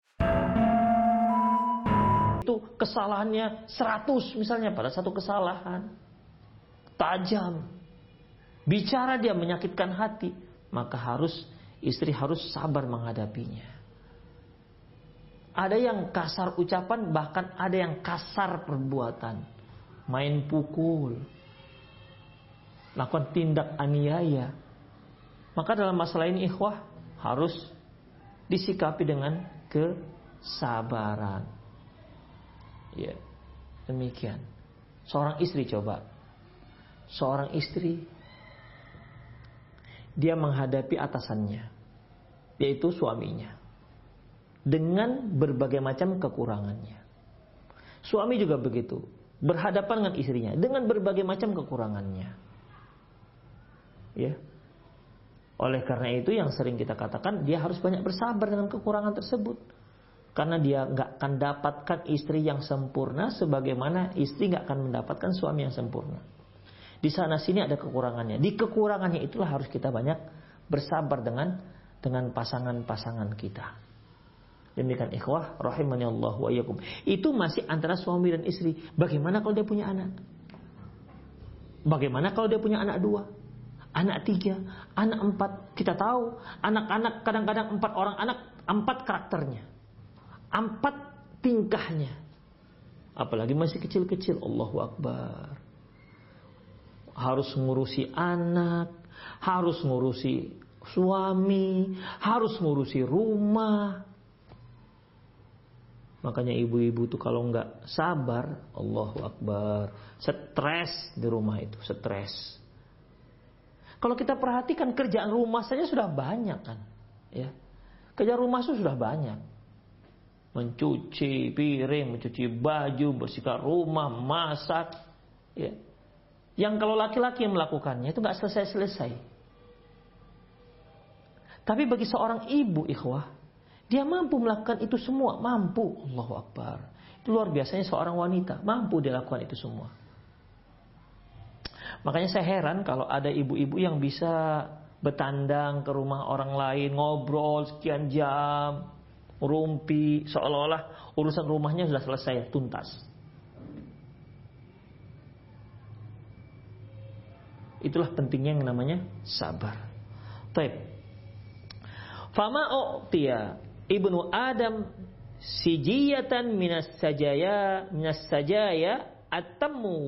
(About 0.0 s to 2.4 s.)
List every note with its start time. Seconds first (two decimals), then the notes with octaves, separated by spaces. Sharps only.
0.20 F1 B1 E2 E5
0.56 A3 A#3 F5
1.29 B5
1.86 D1 G#2 G#3 B5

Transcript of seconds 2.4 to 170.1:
itu kesalahannya 100 misalnya pada satu kesalahan. Tajam. Bicara dia menyakitkan hati, maka harus istri harus sabar menghadapinya. Ada yang kasar ucapan, bahkan ada yang kasar perbuatan main pukul, lakukan tindak aniaya. Maka dalam masalah ini ikhwah harus disikapi dengan kesabaran. Ya, demikian. Seorang istri coba. Seorang istri dia menghadapi atasannya, yaitu suaminya. Dengan berbagai macam kekurangannya. Suami juga begitu, berhadapan dengan istrinya dengan berbagai macam kekurangannya. Ya, oleh karena itu yang sering kita katakan dia harus banyak bersabar dengan kekurangan tersebut. Karena dia nggak akan dapatkan istri yang sempurna sebagaimana istri nggak akan mendapatkan suami yang sempurna. Di sana sini ada kekurangannya. Di kekurangannya itulah harus kita banyak bersabar dengan dengan pasangan-pasangan kita. Demikian ikhwah rahimani Allah wa iyyakum. Itu masih antara suami dan istri. Bagaimana kalau dia punya anak? Bagaimana kalau dia punya anak dua? anak tiga, anak empat. Kita tahu anak-anak kadang-kadang empat orang anak, empat karakternya, empat tingkahnya. Apalagi masih kecil-kecil, Allahu Akbar. Harus ngurusi anak, harus ngurusi suami, harus ngurusi rumah. Makanya ibu-ibu tuh kalau nggak sabar, Allahu Akbar, stres di rumah itu, stres. Kalau kita perhatikan kerjaan rumah saja sudah banyak kan. Ya. Kerjaan rumah itu sudah banyak. Mencuci piring, mencuci baju, bersihkan rumah, masak. Ya. Yang kalau laki-laki yang melakukannya itu nggak selesai-selesai. Tapi bagi seorang ibu ikhwah, dia mampu melakukan itu semua, mampu. Allahu Akbar. Itu luar biasanya seorang wanita, mampu dilakukan itu semua. Makanya saya heran kalau ada ibu-ibu yang bisa bertandang ke rumah orang lain, ngobrol sekian jam, rumpi, seolah-olah urusan rumahnya sudah selesai, tuntas. Itulah pentingnya yang namanya sabar. Taib. Fama u'tiya ibnu Adam sijiyatan minas sajaya minas sajaya atamu